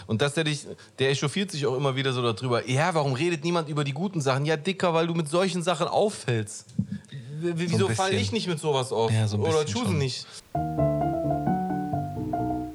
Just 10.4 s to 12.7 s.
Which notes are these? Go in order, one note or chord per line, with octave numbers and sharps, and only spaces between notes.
D#2 F5
D2 E5
E3 F5
E5
D2
F5
F#3 F#5
D3 F#5
G1 F5
B1
F5
B1
F5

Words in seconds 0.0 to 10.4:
Und dass der dich, der echauffiert sich auch immer wieder so darüber. Ja, warum redet niemand über die guten Sachen? Ja, Dicker, weil du mit solchen Sachen auffällst. Wieso bisschen. falle ich nicht mit sowas auf? Ja, so Oder Chusen nicht?